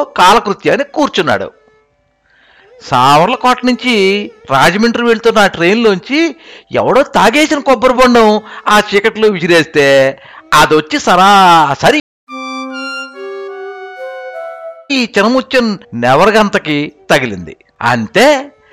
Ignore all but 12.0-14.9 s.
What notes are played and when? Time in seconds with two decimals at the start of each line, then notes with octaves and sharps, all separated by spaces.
12.29 C4 D6
12.72 F6
13.15 G4 C#5
13.49 F#5
13.97 C5
14.33 E5